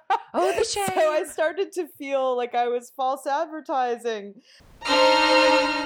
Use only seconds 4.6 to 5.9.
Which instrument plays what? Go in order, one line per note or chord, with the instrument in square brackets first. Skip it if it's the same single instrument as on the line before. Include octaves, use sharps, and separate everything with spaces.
[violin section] D4 D#4 C5 A#5 F6